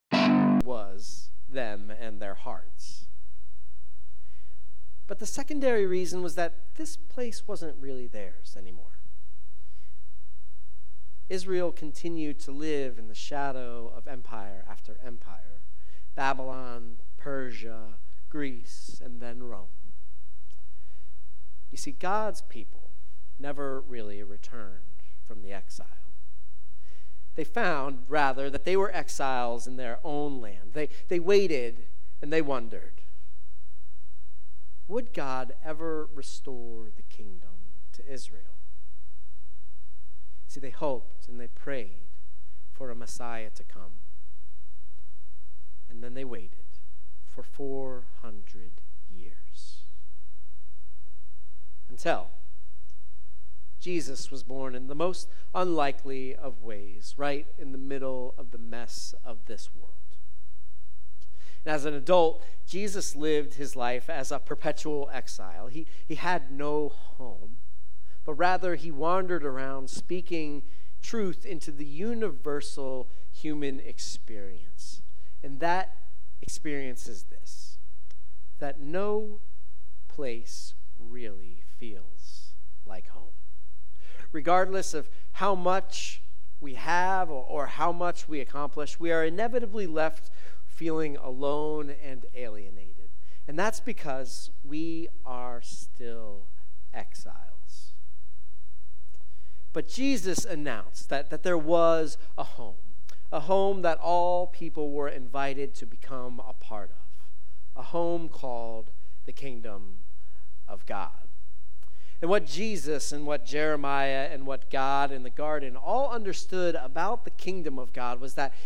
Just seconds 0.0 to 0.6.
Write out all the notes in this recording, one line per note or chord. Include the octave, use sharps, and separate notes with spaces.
D3 G3 B3 E5